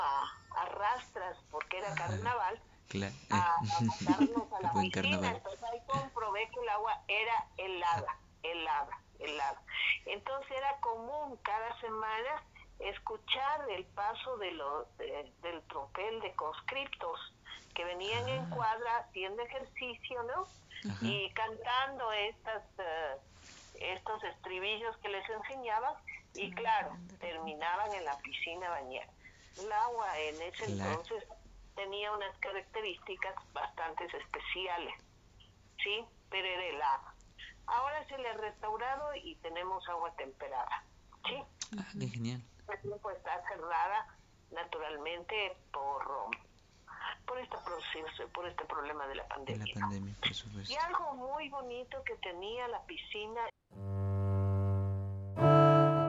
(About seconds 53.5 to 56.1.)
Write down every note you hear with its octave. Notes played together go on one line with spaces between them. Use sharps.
G2
D3 E4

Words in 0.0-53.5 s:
a, a rastras porque era carnaval Claro. a, a a la piscina. Entonces ahí comprobé que el agua era helada, helada, helada. Entonces era común cada semana escuchar el paso de los del tropel de conscriptos que venían en ah. cuadra haciendo ejercicio, ¿no? Y cantando estas uh, estos estribillos que les enseñaba y claro, terminaban en la piscina bañada. El agua en ese entonces tenía unas características bastante especiales, ¿sí? Pero era helada. Ahora se le ha restaurado y tenemos agua temperada, ¿sí? Ah, qué genial. Pues está cerrada naturalmente por por este proceso, por este problema de la pandemia. De la pandemia, por supuesto. Y algo muy bonito que tenía la piscina